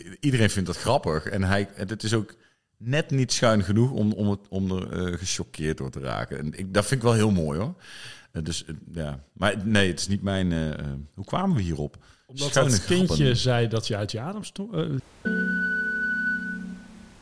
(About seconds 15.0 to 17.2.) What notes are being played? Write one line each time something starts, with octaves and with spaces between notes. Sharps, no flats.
F#3 A3 B3 F#6